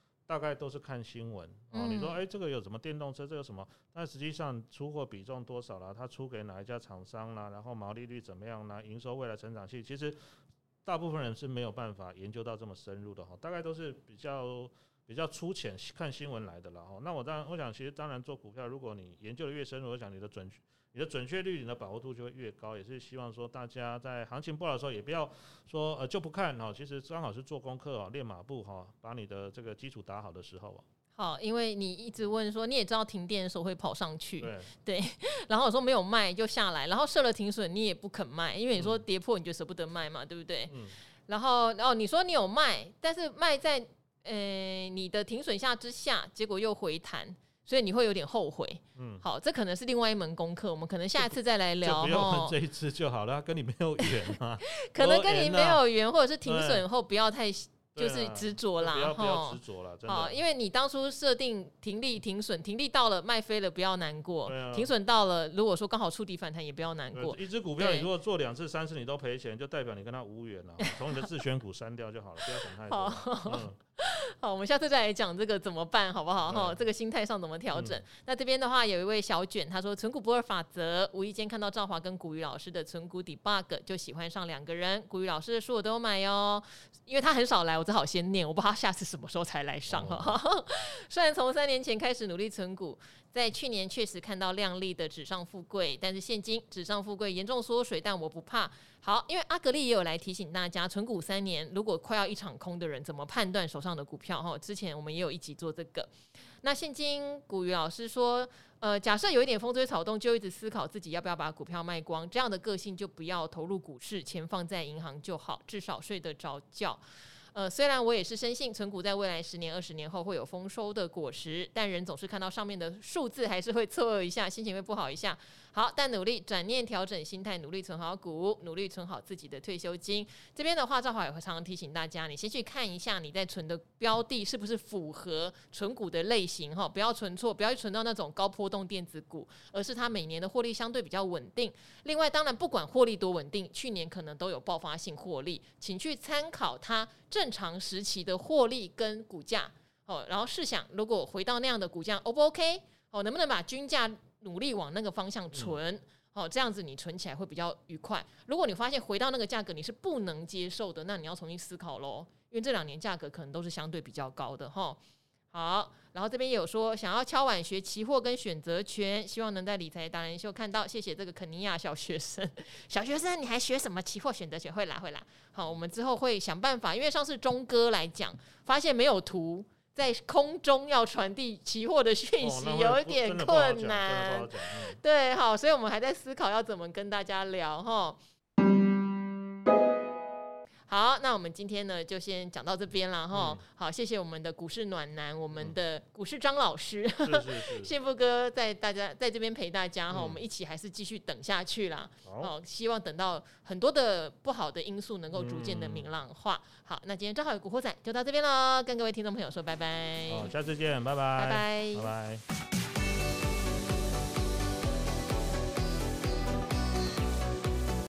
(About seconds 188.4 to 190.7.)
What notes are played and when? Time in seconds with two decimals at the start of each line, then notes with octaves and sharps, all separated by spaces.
188.58 G3
189.66 B3 G#4 D#5 E5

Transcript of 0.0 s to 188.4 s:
大概都是看新闻啊。你说哎，这个有什么电动车，这个什么？但实际上出货比重多少啦？它出给哪一家厂商啦？然后毛利率怎么样啦？营收未来成长性，其实大部分人是没有办法研究到这么深入的哈。大概都是比较比较粗浅看新闻来的了哈。那我当然，我想其实当然做股票，如果你研究的越深入，我想你的准确。你的准确率、你的把握度就会越高，也是希望说大家在行情不好的时候，也不要说呃就不看哈。其实刚好是做功课哦，练马步哈，把你的这个基础打好的时候啊。好，因为你一直问说，你也知道停电的时候会跑上去，对，对，然后我说没有卖就下来，然后设了停损，你也不肯卖，因为你说跌破你就舍不得卖嘛，对不对？嗯。然后，然后你说你有卖，但是卖在呃你的停损下之下，结果又回弹。所以你会有点后悔，嗯，好，这可能是另外一门功课，我们可能下一次再来聊。不用这一次就好了，跟你没有缘啊，可能跟你没有缘，或者是停损后不要太就是执着啦，哈，不要执着了，好，因为你当初设定停利停损，停利到了卖飞了不要难过，停损到了如果说刚好触底反弹也不要难过。一只股票你如果做两次三次你都赔钱，就代表你跟他无缘了，从你的自选股删掉就好了，不要想太多。好，我们下次再来讲这个怎么办，好不好？哈、嗯，这个心态上怎么调整？嗯、那这边的话，有一位小卷，他说存股不二法则，无意间看到赵华跟古雨老师的存股 debug，就喜欢上两个人。古雨老师的书我都有买哟，因为他很少来，我只好先念，我不知道他下次什么时候才来上哈。哦、虽然从三年前开始努力存股，在去年确实看到亮丽的纸上富贵，但是现今纸上富贵严重缩水，但我不怕。好，因为阿格丽也有来提醒大家，存股三年，如果快要一场空的人，怎么判断手上上的股票？哈，之前我们也有一集做这个。那现今股鱼老师说，呃，假设有一点风吹草动，就一直思考自己要不要把股票卖光，这样的个性就不要投入股市，钱放在银行就好，至少睡得着觉。呃，虽然我也是深信存股在未来十年、二十年后会有丰收的果实，但人总是看到上面的数字，还是会错愕一下，心情会不好一下。好，但努力转念调整心态，努力存好股，努力存好自己的退休金。这边的话，赵华也会常常提醒大家，你先去看一下你在存的标的是不是符合存股的类型哈，不要存错，不要去存到那种高波动电子股，而是它每年的获利相对比较稳定。另外，当然不管获利多稳定，去年可能都有爆发性获利，请去参考它正。正常时期的获利跟股价，哦，然后试想，如果回到那样的股价，O 不 OK？哦，能不能把均价努力往那个方向存？嗯、哦，这样子你存起来会比较愉快。如果你发现回到那个价格你是不能接受的，那你要重新思考喽，因为这两年价格可能都是相对比较高的哈。哦好，然后这边也有说想要敲碗学期货跟选择权，希望能在理财达人秀看到。谢谢这个肯尼亚小学生，小学生你还学什么期货选择权？会啦会啦。好，我们之后会想办法，因为上次钟哥来讲，发现没有图，在空中要传递期货的讯息，哦、有一点困难。嗯、对，好，所以我们还在思考要怎么跟大家聊哈。